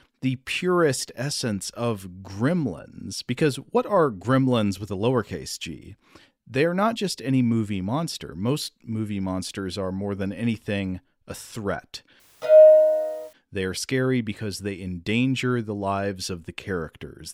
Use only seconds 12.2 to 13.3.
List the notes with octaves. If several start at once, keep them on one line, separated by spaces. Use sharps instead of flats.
D#4 B4 D#5 F5